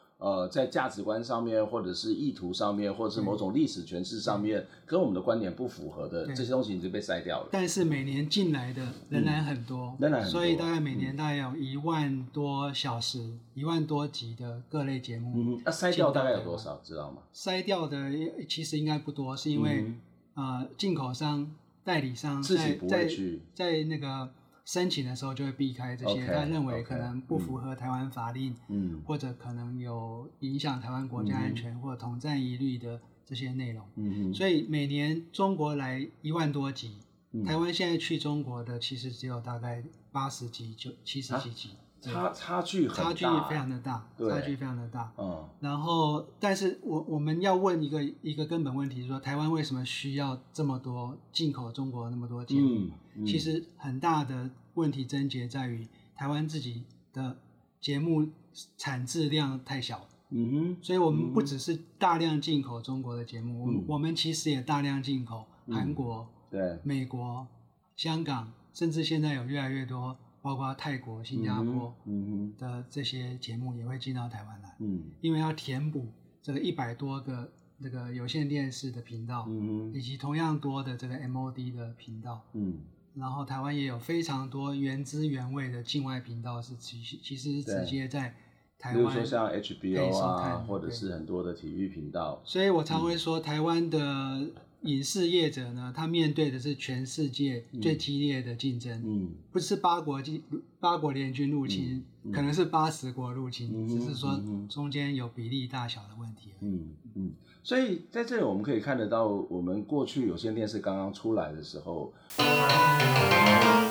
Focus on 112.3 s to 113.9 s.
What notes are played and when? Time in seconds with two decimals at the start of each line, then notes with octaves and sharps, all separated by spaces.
112.38 D3 B3
112.60 C#3
112.69 D#3 B3
112.80 D3
113.00 C3 B3
113.16 A#3
113.21 G2
113.31 F3
113.41 G#2
113.46 F3
113.57 A#2
113.61 A2 A#3